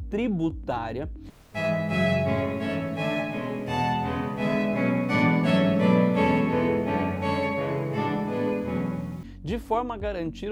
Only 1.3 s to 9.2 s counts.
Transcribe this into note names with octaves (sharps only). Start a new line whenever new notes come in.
G#2 E3 G#3 E5 G#5
F#2 C#3 F#3 E5 G#5
A2 G#3 C#4
G#2 E3 A3 C#4 C#5 E5
D3 A3 D4 E5 G#5
B2 G#3 C#4
E2 B2 G#3 F#5 A5
E2 C#3 G#3 B3
D3 G#3 B3 E5 G#5
B2 F#3 C#4
A2 E3 G#3 B3 D4 D5 F#5
G#2 F#3 A3 C#4 C#5 E5
B2 F#3 A3 D4 B4 D5
E2 B2 G#3 C#4 A4 C#5
G#2 E3 G#3 B3
F#2 D3 A3 C#4
D3 G#3 C#4 A4 C#5
C#3 E3 G#3
A2 E3 G#3 D4 F#4 A4
A2 G#3 B3 D4 G#4 B4
E2 B2 F#3 C#4